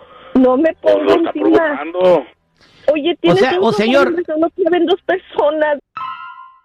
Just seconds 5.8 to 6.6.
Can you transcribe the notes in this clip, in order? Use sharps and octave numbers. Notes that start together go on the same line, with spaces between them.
B5 C6 E6 F6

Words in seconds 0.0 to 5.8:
No me pues pongo lo está encima. provocando. Oye, tienes sea, un o señor- solo caben dos personas.